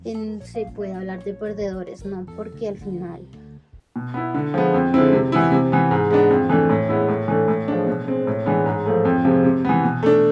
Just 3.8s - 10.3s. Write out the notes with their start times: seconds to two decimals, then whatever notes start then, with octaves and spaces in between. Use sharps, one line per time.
3.96 B2
4.14 B3 E4
4.34 D3
4.54 F3 G#3 B3
4.74 F2
4.94 D3 G#3 C4 E4
5.13 C3
5.32 E3 B3 E4
5.52 C3
5.72 E3 B3
5.91 G#2
6.10 G#3 B3 D4
6.31 F2
6.49 E3 A3 D4
6.69 A2
6.89 G#3 B3 E4
7.08 A2
7.28 E3 A3 D4
7.48 A2
7.68 F3 G#3 D4
7.87 B2
8.07 G#3 C4
8.27 A2
8.46 E3 G#3 B3 D4
8.66 G#2
8.86 F3 A3
9.05 F2
9.25 C3 F3 G#3
9.44 C3
9.65 E3 B3
9.84 B2
10.03 A3 D4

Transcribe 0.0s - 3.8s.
se puede hablar de perdedores, no, porque al final